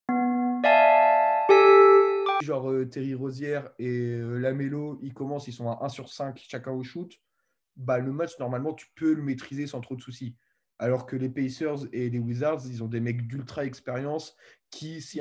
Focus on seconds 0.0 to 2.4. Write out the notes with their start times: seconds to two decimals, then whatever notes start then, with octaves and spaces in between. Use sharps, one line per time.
0.09 B3
0.64 D5 E5 F5 G#5 A5
1.49 G4 A4 G#5 E6 B6
2.26 G5 D6